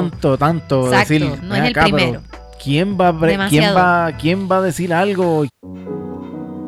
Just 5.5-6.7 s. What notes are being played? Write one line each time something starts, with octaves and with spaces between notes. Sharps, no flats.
F#2
D#3 B3 G#4 B4
F#2
D#3 B3 D#4 B4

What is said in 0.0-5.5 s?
visto tanto, tanto Exacto, decir, no "Ven es el acá, primero. ¿Quién va, a quién, va, ¿Quién va a decir algo?